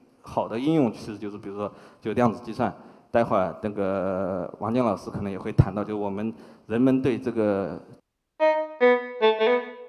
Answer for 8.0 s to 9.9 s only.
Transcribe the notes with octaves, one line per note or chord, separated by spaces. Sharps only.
D#4
B3
A3
A3
B3